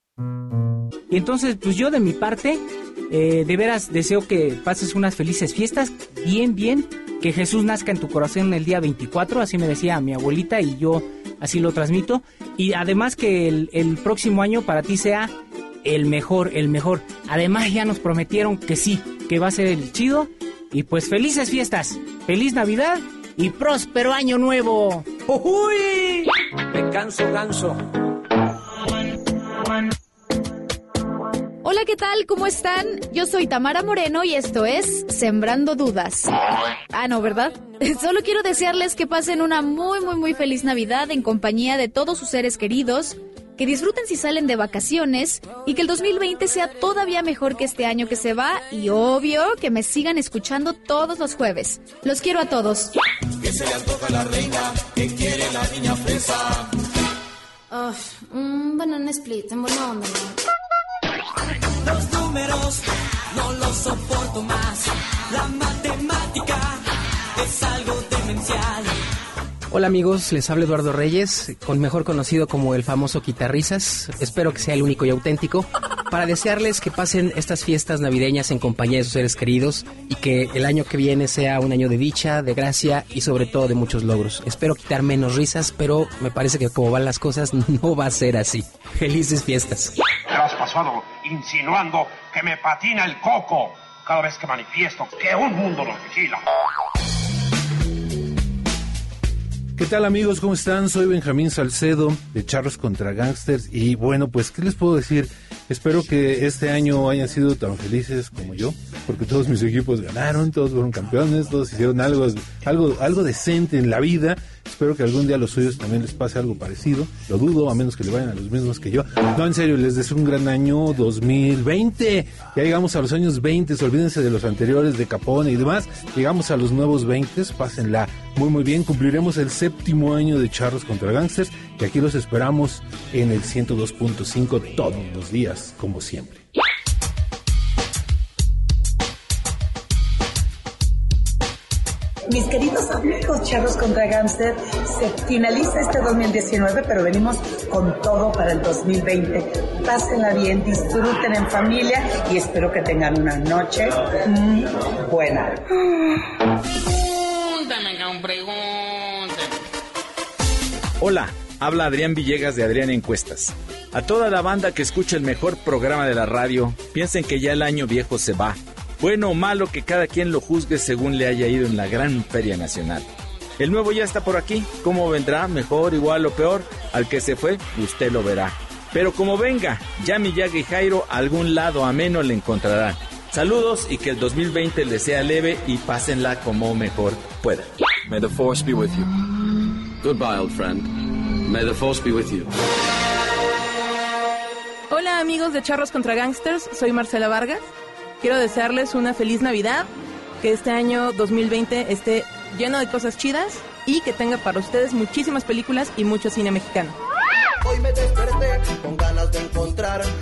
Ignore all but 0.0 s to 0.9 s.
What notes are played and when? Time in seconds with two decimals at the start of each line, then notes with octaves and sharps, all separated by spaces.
0.18 B2
0.51 A#2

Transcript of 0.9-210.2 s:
Y entonces, pues yo de mi parte, eh, de veras deseo que pases unas felices fiestas, bien, bien. Que Jesús nazca en tu corazón el día 24, así me decía mi abuelita y yo así lo transmito. Y además que el, próximo año para ti sea el mejor, el mejor. Además ya nos prometieron que sí, que va a ser el chido. Y pues felices fiestas, feliz Navidad y próspero año nuevo. ¡Uy! Me canso ganso. Hola, ¿qué tal? ¿Cómo están? Yo soy Tamara Moreno y esto es Sembrando Dudas. Ah, no, ¿verdad? Solo quiero desearles que pasen una muy, muy, muy feliz Navidad en compañía de todos sus seres queridos, que disfruten si salen de vacaciones y que el 2020 sea todavía mejor que este año que se va y obvio que me sigan escuchando todos los jueves. Los quiero a todos. Que se le antoja la reina, que quiere la niña fresa. un banana split en buena onda. Los números no los soporto más. La matemática es algo demencial. Hola amigos, les habla Eduardo Reyes, con mejor conocido como el famoso Quitarrisas. Espero que sea el único y auténtico. Para desearles que pasen estas fiestas navideñas en compañía de sus seres queridos y que el año que viene sea un año de dicha, de gracia y sobre todo de muchos logros. Espero quitar menos risas, pero me parece que como van las cosas no va a ser así. Felices fiestas. Insinuando que me patina el coco cada vez que manifiesto que un mundo nos vigila. ¿Qué tal amigos? ¿Cómo están? Soy Benjamín Salcedo de Charros contra Gangsters y bueno, pues ¿qué les puedo decir? Espero que este año hayan sido tan felices como yo, porque todos mis equipos ganaron, todos fueron campeones, todos hicieron algo, algo, algo decente en la vida. Espero que algún día a los suyos también les pase algo parecido. Lo dudo, a menos que le vayan a los mismos que yo. No, en serio, les deseo un gran año 2020. Ya llegamos a los años 20, olvídense de los anteriores, de Capone y demás. Llegamos a los nuevos 20, pásenla muy muy bien. Cumpliremos el séptimo año de Charros contra Gangsters y aquí los esperamos en el 102.5 todos los días, como siempre. Mis queridos amigos charros contra Gangster, se finaliza este 2019, pero venimos con todo para el 2020. Pásenla bien, disfruten en familia y espero que tengan una noche mm, buena. Hola, habla Adrián Villegas de Adrián Encuestas. A toda la banda que escucha el mejor programa de la radio, piensen que ya el año viejo se va. Bueno o malo que cada quien lo juzgue según le haya ido en la gran feria nacional. El nuevo ya está por aquí. ¿Cómo vendrá? ¿Mejor, igual o peor? Al que se fue, usted lo verá. Pero como venga, ya Miyagi y Jairo a algún lado ameno le encontrarán. Saludos y que el 2020 les sea leve y pásenla como mejor puedan. May the force be with you. Goodbye, old friend. May the force be with you. Hola amigos de Charros contra Gangsters, soy Marcela Vargas. Quiero desearles una feliz Navidad, que este año 2020 esté lleno de cosas chidas y que tenga para ustedes muchísimas películas y mucho cine mexicano. Hoy me desperté con ganas de encontrar